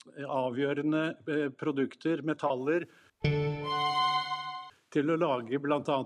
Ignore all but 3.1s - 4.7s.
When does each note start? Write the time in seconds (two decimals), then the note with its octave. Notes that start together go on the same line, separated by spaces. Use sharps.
3.24 D3 A4
3.65 F#5 C6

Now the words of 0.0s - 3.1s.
avgjørende eh, produkter, metaller,